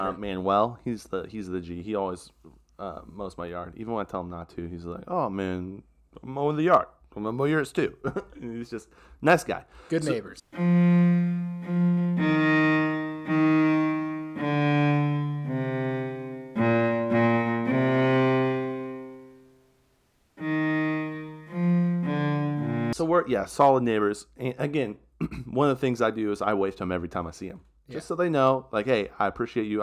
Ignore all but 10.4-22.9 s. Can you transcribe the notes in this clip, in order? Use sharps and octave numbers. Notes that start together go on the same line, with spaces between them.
F3
F3
D#3
D#3
D3
C3
A#2
A#2
C3
D#3
F3
D3
A#2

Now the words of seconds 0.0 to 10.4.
Uh, Manuel. He's the he's the G. He always uh, mows my yard. Even when I tell him not to, he's like, "Oh man, I'm mowing the yard. I'm gonna mow yours too." He's just nice guy. Good So- neighbors.